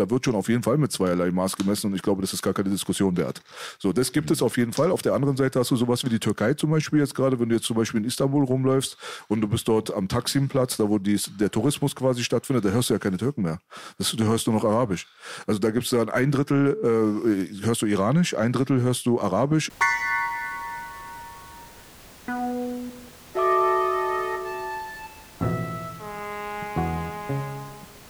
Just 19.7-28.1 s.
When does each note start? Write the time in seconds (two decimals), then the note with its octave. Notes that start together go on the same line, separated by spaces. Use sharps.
19.81 A#5 C#6 F#6 A6 B6 C7
22.28 B3
23.35 F#4 A4 D#5 E5 D6
24.45 A5
25.41 A1 F2 B2 E5
26.01 G#3
26.76 E2 F#4
27.29 C#3